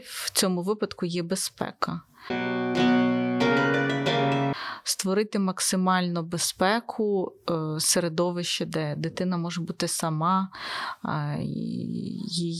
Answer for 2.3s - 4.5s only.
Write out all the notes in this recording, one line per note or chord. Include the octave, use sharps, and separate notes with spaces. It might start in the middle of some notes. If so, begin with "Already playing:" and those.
Already playing: B2 F#3 B3 G4
B2 F#3 B3
C#3 G3 A#3 A#4
B4
D5
E5
C#3 G3 A#3 E5
E5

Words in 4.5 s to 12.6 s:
Створити максимальну безпеку середовище, де дитина може бути сама, її